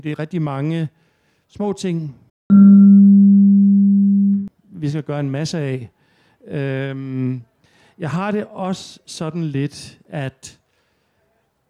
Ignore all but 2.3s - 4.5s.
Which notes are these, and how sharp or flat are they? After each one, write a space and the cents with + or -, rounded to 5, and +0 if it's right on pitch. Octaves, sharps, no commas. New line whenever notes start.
G3 +25